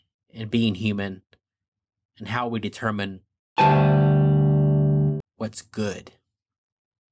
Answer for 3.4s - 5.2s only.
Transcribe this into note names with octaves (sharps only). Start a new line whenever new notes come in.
D2 G3 G#3 C5 G#5 A5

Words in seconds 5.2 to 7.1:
what's good.